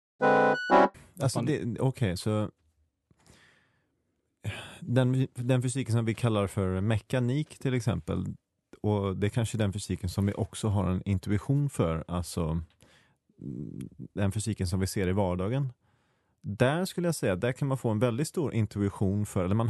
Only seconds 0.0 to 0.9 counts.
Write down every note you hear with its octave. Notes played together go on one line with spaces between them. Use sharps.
D3 G#3 C4 B4
F#6
G3 C4 C#4 E4 F#4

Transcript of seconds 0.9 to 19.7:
Alltså man- Okej, så den, den fysiken som vi kallar för mekanik till exempel, och det är kanske den fysiken som vi också har en intuition för, alltså mm, den fysiken som vi ser i vardagen. Där skulle jag säga, där kan man få en väldigt stor intuition för, eller man